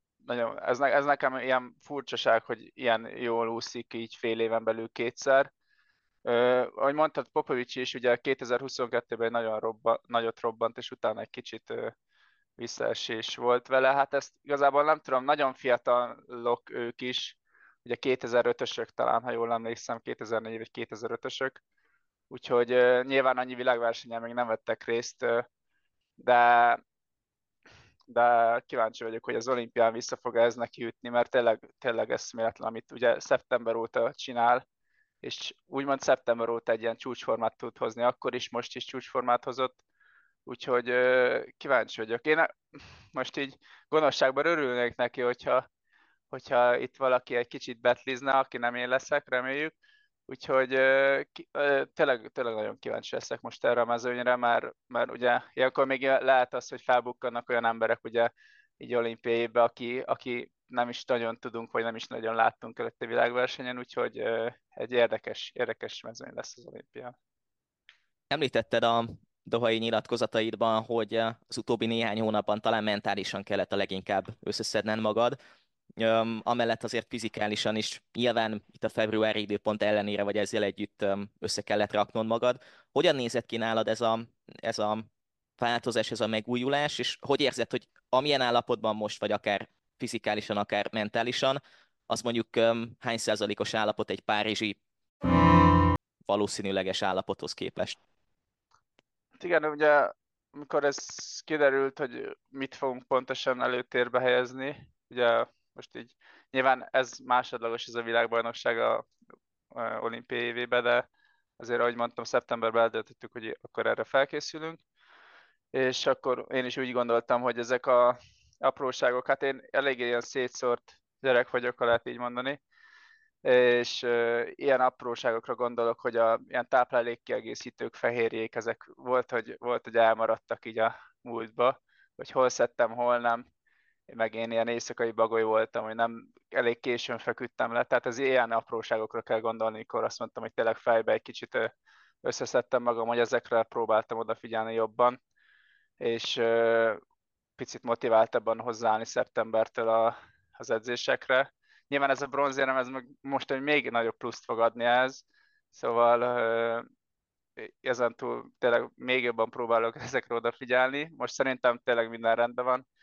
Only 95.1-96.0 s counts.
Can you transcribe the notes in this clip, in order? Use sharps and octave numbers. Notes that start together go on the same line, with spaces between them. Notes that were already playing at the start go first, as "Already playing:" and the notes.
B1 F2 E3 C4 D4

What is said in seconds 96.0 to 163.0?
valószínűleges állapothoz képest? Hát igen, ugye amikor ez kiderült, hogy mit fogunk pontosan előtérbe helyezni, ugye most így nyilván ez másodlagos ez a világbajnokság a, a olimpiai évében, de azért, ahogy mondtam, szeptemberben eldöntöttük, hogy akkor erre felkészülünk, és akkor én is úgy gondoltam, hogy ezek a apróságok, hát én eléggé ilyen szétszórt gyerek vagyok, ha lehet így mondani, és ilyen apróságokra gondolok, hogy a ilyen táplálékkiegészítők, fehérjék, ezek volt hogy, volt, hogy elmaradtak így a múltba, hogy hol szedtem, hol nem, meg én ilyen éjszakai bagoly voltam, hogy nem elég későn feküdtem le, tehát az ilyen apróságokra kell gondolni, amikor azt mondtam, hogy tényleg fejbe egy kicsit összeszedtem magam, hogy ezekre próbáltam odafigyelni jobban, és picit motiváltabban hozzáállni szeptembertől a, az edzésekre, Nyilván ez a bronzérem, ez most egy még nagyobb pluszt fog adni ez, szóval ezen túl tényleg még jobban próbálok ezekre odafigyelni. Most szerintem tényleg minden rendben van.